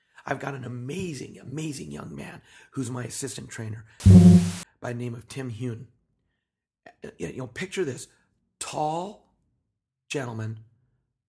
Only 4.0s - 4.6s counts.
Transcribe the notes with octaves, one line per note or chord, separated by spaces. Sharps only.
G2 F3 F#3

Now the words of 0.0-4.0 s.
I've got an amazing, amazing young man who's my assistant trainer